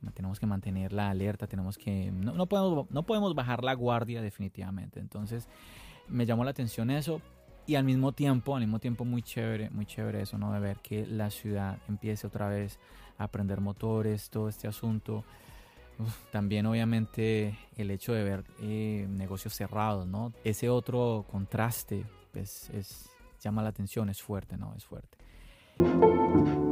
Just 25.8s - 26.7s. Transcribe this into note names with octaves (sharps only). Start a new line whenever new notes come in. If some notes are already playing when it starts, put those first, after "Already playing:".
Already playing: F1 E2 E3 F4
A4
D2 D3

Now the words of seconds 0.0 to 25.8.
tenemos que mantener la alerta tenemos que no, no, podemos no podemos bajar la guardia definitivamente. Entonces me llamó la atención eso y al mismo tiempo al mismo tiempo muy chévere muy chévere eso no de ver que la ciudad empiece otra vez a prender motores todo este asunto también obviamente el hecho de ver eh, negocios cerrados, ¿no? Ese otro contraste, pues es, llama la atención, es fuerte, ¿no? Es fuerte.